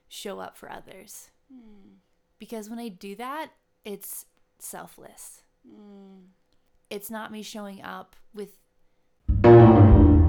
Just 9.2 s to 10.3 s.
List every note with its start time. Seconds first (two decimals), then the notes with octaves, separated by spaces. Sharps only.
9.29 G2
9.44 A#2
9.59 A2
9.75 G2
9.91 E2